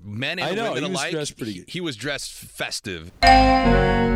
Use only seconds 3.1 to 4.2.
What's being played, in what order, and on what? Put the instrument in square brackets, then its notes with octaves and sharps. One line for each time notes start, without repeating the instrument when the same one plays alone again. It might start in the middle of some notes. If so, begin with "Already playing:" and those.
[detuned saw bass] G#1 [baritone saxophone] C4 [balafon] F5 G5
[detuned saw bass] F#1 [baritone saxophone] F#3 [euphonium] A#3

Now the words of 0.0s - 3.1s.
Men and I know, women he was dressed pretty good. He was dressed festive.